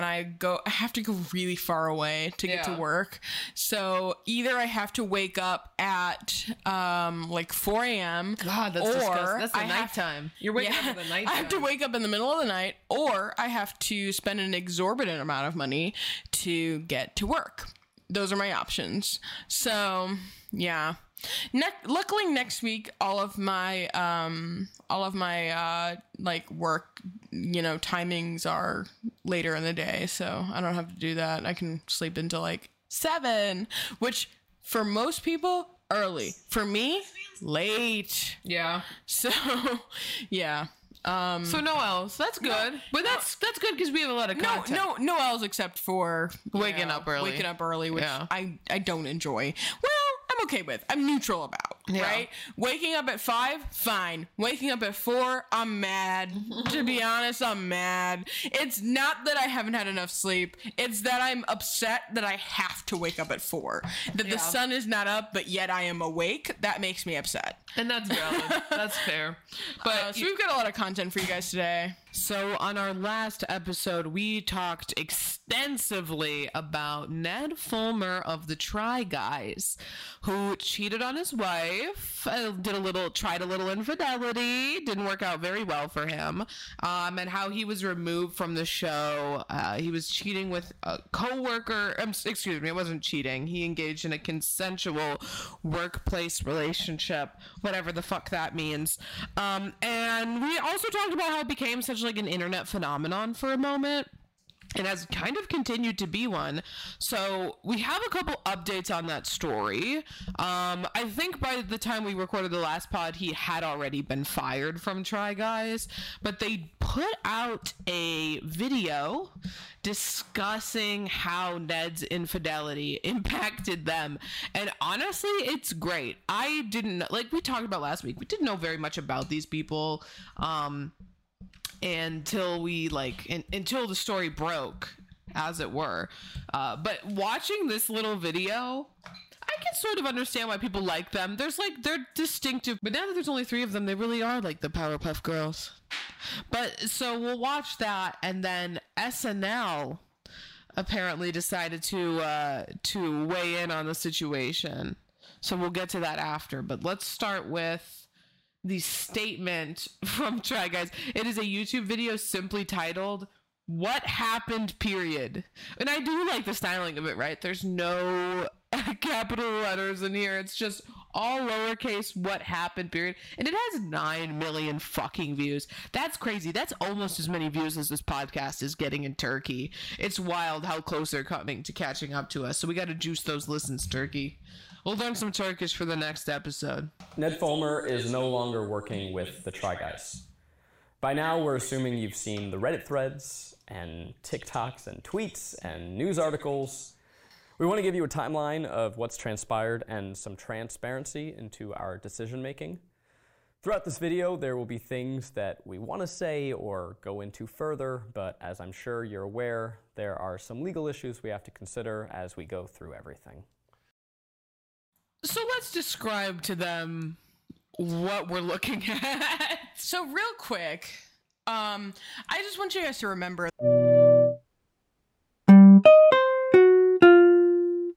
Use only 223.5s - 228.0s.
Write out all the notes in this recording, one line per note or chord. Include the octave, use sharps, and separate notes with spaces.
B2 E3 D5
G3
D#5
C5
F#4
F4